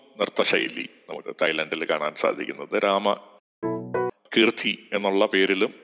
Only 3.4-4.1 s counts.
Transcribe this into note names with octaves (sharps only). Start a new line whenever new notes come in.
B2 F#3 E4 A4
F#4 B4